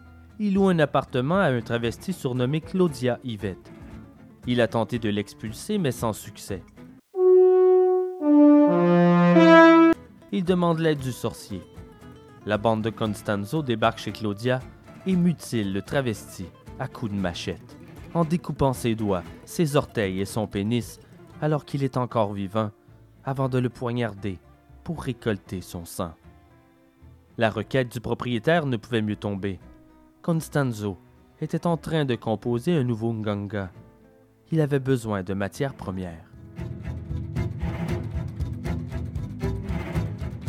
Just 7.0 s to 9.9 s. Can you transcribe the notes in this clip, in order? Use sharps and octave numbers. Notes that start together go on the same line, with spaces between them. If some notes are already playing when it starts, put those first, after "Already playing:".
F#4
D4
F3
E4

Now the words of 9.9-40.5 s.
Il demande l'aide du sorcier. La bande de Constanzo débarque chez Claudia et mutile le travesti à coups de machette, en découpant ses doigts, ses orteils et son pénis alors qu'il est encore vivant, avant de le poignarder pour récolter son sang. La requête du propriétaire ne pouvait mieux tomber. Constanzo était en train de composer un nouveau nganga. Il avait besoin de matières premières.